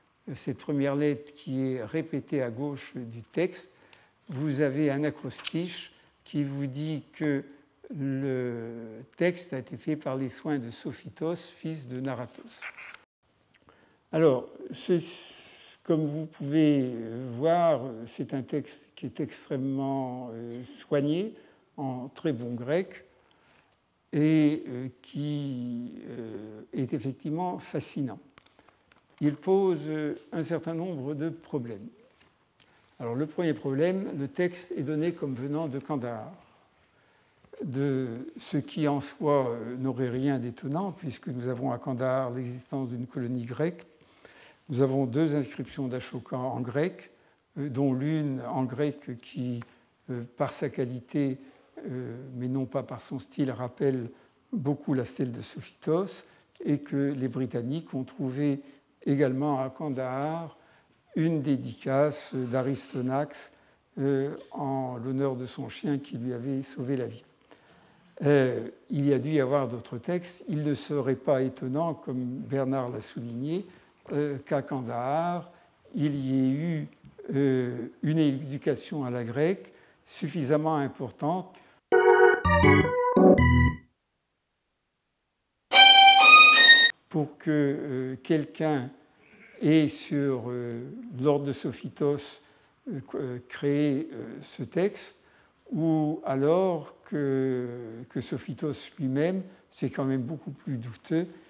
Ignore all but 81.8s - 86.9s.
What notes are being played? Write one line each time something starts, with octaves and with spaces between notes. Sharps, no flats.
F#4 G#4 A#4 F#5
F2 D5 A#5
G2 D3 F#4 G#4 B5 C#6
B4
F#3 G#3 B3 C#4 D4 F#4
E2 B2 B5
G5
D#6
A#6